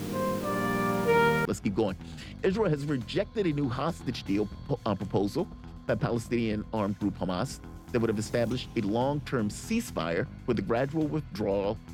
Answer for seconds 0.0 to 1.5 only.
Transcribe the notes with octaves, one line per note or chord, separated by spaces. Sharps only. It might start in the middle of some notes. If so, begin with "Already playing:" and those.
Already playing: G#1 G2 D#3 A#3
C5
A#1 A#2 G3 A#3 D5
D#2 D#3 G3 A#3 A#4